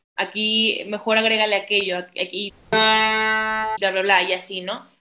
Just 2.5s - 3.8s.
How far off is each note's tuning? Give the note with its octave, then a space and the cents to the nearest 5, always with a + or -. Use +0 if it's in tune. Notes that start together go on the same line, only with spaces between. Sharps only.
A3 -15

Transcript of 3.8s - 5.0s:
bla, bla, bla, y así, ¿no?